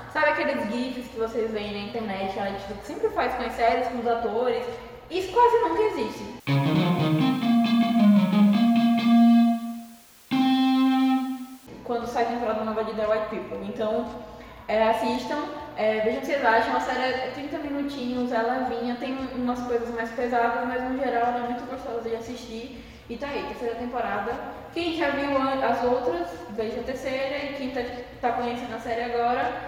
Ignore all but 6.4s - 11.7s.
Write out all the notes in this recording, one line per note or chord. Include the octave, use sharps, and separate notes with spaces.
C#3
D#3
F#3
F3
D#3
C4
A#3
A#3
A#3
G#3
F#3
G#3
A#3
A#3
A#3
C4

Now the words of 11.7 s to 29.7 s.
quando sai temporada nova de The White People. Então, é, assistam, é, vejam o que vocês acham. A série é 30 minutinhos, ela vinha, tem umas coisas mais pesadas, mas no geral ela é muito gostosa de assistir. E tá aí, terceira temporada. Quem já viu as outras, veja a terceira. E quem tá, tá conhecendo a série agora,